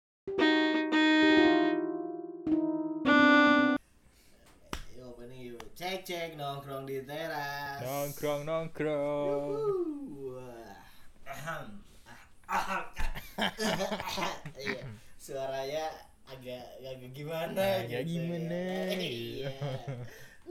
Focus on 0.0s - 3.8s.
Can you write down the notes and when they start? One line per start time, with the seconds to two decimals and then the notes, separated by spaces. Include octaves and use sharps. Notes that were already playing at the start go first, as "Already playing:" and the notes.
0.28 G4
0.38 D#4 F#4
0.92 D#4
1.23 G4
1.30 F#4
1.37 F4
1.45 E4
2.47 D#4
2.52 E4
3.05 C4 D4
3.12 B3
3.19 C4
3.47 B3
3.58 C4